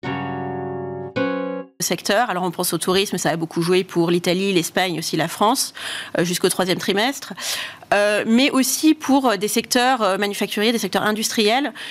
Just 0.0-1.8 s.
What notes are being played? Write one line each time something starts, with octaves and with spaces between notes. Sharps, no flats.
G2 C#3 F#3 F#4
F#3 C#4 B4 C5